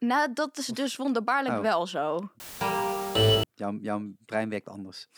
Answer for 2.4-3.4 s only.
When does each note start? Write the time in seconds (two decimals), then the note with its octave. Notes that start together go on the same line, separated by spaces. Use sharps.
2.61 G3 A#3
3.16 G#1 A2 F#7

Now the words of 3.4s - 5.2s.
Jouw, jouw brein werkt anders.